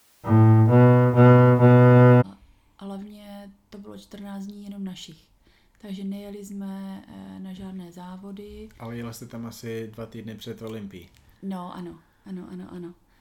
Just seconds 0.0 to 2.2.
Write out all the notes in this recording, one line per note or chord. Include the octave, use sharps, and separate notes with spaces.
A2
B2
B2
B2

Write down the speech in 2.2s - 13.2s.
a hlavně to bylo 14 dní jenom našich. Takže nejeli jsme eh, na žádné závody. Ale jeli jste tam asi dva týdny před Olympií. No, ano, ano, ano, ano.